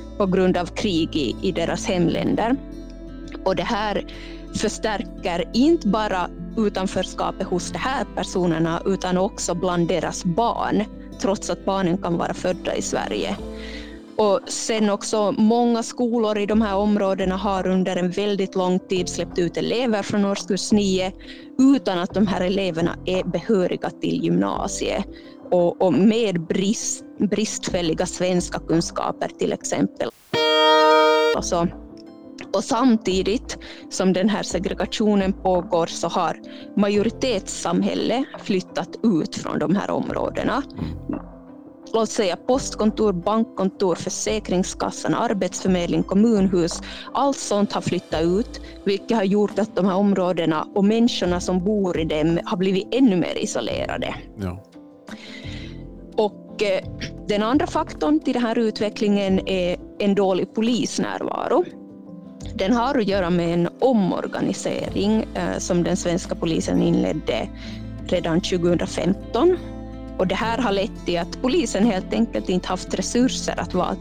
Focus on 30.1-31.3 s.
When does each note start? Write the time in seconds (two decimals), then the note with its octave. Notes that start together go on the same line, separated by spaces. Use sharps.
30.35 D#4 A#4